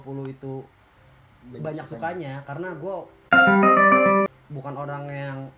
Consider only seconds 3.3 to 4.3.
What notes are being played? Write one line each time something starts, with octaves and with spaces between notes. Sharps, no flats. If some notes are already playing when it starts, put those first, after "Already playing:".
C4 F5
G3
C4 D#5
G3 D5
C4 D5
G3